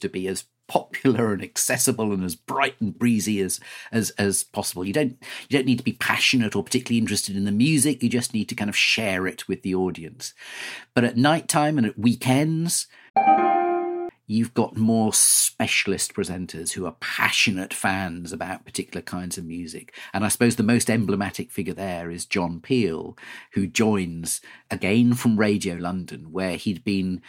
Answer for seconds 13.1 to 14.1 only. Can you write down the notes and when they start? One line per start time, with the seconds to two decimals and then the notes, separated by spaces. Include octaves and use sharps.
13.16 G5
13.27 D#4
13.38 F4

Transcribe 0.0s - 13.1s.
to be as popular and accessible and as bright and breezy as as as possible. You don't you don't need to be passionate or particularly interested in the music. You just need to kind of share it with the audience. But at night time and at weekends,